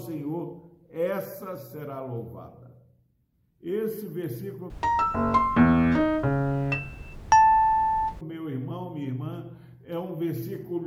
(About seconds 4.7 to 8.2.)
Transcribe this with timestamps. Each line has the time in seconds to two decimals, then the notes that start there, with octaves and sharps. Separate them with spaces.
4.83 A#5
4.99 E6
5.14 F#1
5.34 C6
5.57 E2
5.95 D#4
6.23 C#3
6.72 E7
7.32 A5